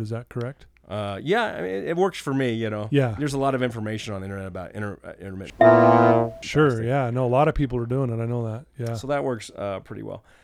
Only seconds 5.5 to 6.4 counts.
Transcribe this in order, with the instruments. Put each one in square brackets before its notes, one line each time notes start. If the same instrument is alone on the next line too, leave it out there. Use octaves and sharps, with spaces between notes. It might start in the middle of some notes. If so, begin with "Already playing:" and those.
[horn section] A#2 [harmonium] B3 F4 [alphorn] E4 [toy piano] E5